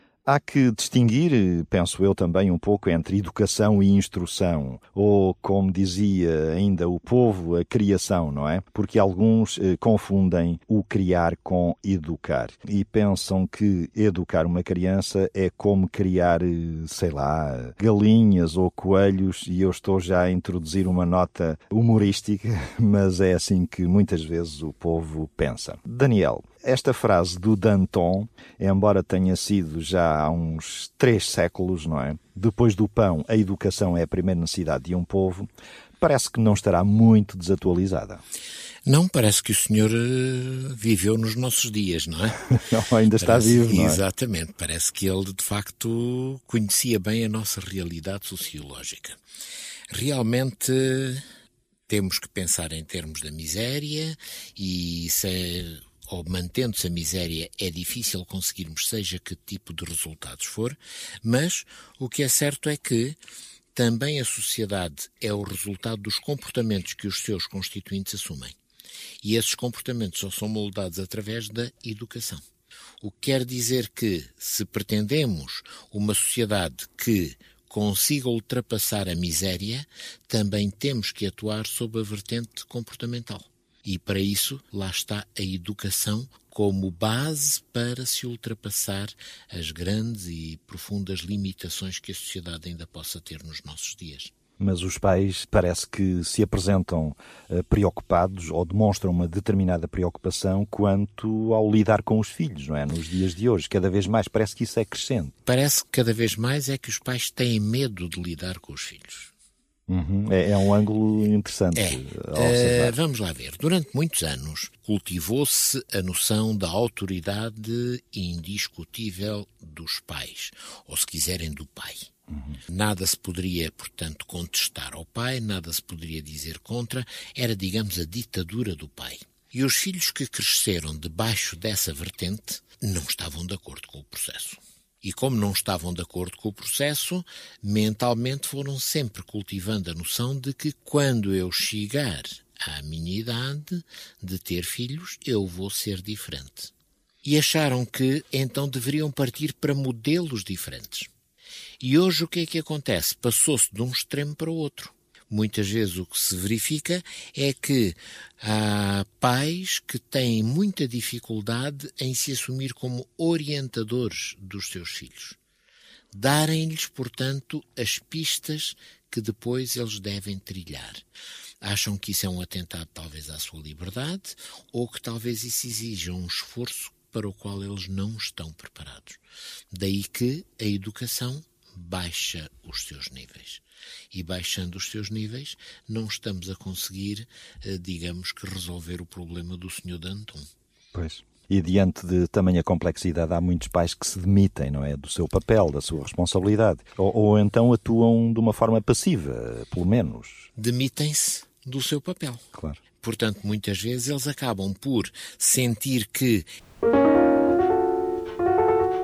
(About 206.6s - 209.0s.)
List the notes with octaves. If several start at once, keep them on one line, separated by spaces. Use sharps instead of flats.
A#3
C#4
D#4
F4
F4
F#4
A4
F4
F#4
A4
A4
F#4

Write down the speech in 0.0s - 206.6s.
Há que distinguir, penso eu também, um pouco entre educação e instrução, ou, como dizia ainda o povo, a criação, não é? Porque alguns eh, confundem o criar com educar e pensam que educar uma criança é como criar, eh, sei lá, galinhas ou coelhos, e eu estou já a introduzir uma nota humorística, mas é assim que muitas vezes o povo pensa. Daniel, esta frase do Danton, embora tenha sido já há uns três séculos, não é? Depois do pão, a educação é a primeira necessidade de um povo, parece que não estará muito desatualizada. Não, parece que o senhor uh, viveu nos nossos dias, não é? não, ainda está parece, vivo, não é? Exatamente. Parece que ele, de facto, conhecia bem a nossa realidade sociológica. Realmente temos que pensar em termos da miséria e se ou mantendo-se a miséria, é difícil conseguirmos seja que tipo de resultados for, mas o que é certo é que também a sociedade é o resultado dos comportamentos que os seus constituintes assumem. E esses comportamentos só são moldados através da educação. O que quer dizer que, se pretendemos uma sociedade que consiga ultrapassar a miséria, também temos que atuar sob a vertente comportamental. E para isso, lá está a educação como base para se ultrapassar as grandes e profundas limitações que a sociedade ainda possa ter nos nossos dias. Mas os pais parece que se apresentam uh, preocupados ou demonstram uma determinada preocupação quanto ao lidar com os filhos, não é? Nos dias de hoje, cada vez mais parece que isso é crescente. Parece que cada vez mais é que os pais têm medo de lidar com os filhos. Uhum. É, é, um ângulo interessante. É. Uh, vamos lá ver. Durante muitos anos cultivou-se a noção da autoridade indiscutível dos pais, ou se quiserem, do pai. Uhum. Nada se poderia, portanto, contestar ao pai, nada se poderia dizer contra, era, digamos, a ditadura do pai. E os filhos que cresceram debaixo dessa vertente não estavam de acordo com o processo. E como não estavam de acordo com o processo, mentalmente foram sempre cultivando a noção de que quando eu chegar à minha idade de ter filhos, eu vou ser diferente. E acharam que então deveriam partir para modelos diferentes. E hoje o que é que acontece? Passou-se de um extremo para o outro muitas vezes o que se verifica é que há pais que têm muita dificuldade em se assumir como orientadores dos seus filhos. Darem-lhes, portanto, as pistas que depois eles devem trilhar. Acham que isso é um atentado, talvez, à sua liberdade, ou que talvez isso exija um esforço para o qual eles não estão preparados. Daí que a educação baixa os seus níveis. E baixando os seus níveis, não estamos a conseguir, eh, digamos que, resolver o problema do Sr. Danton. Pois. E diante de tamanha complexidade, há muitos pais que se demitem, não é? Do seu papel, da sua responsabilidade. Ou, ou então atuam de uma forma passiva, pelo menos. Demitem-se do seu papel. Claro. Portanto, muitas vezes eles acabam por sentir que